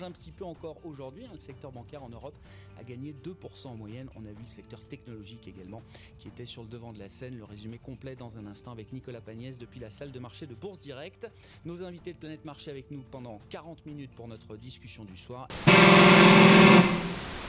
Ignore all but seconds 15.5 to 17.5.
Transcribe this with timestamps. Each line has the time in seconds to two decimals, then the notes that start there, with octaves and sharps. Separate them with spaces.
15.67 F3 G3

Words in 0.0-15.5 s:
un petit peu encore aujourd'hui. Hein. Le secteur bancaire en Europe a gagné 2% en moyenne. On a vu le secteur technologique également, qui était sur le devant de la scène. Le résumé complet dans un instant avec Nicolas Pagnès depuis la salle de marché de Bourse Direct. Nos invités de Planète Marché avec nous pendant 40 minutes pour notre discussion du soir.